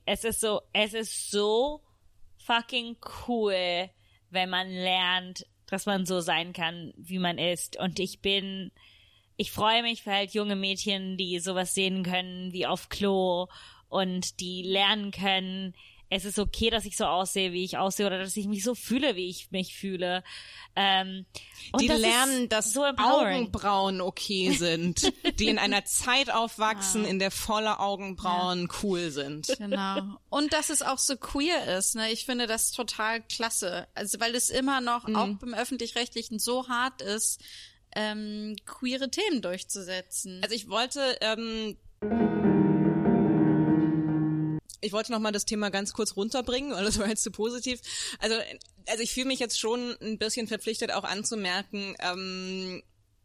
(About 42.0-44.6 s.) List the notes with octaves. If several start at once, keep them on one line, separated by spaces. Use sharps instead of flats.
G#3
A#3
E3 G#3
D#3 G3
E3 G#3
G3 A#3
D#3 G3
D#3
E3
D#3
D#3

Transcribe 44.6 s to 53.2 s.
ich wollte noch mal das Thema ganz kurz runterbringen, weil das war jetzt zu positiv. Also, also ich fühle mich jetzt schon ein bisschen verpflichtet, auch anzumerken, ähm,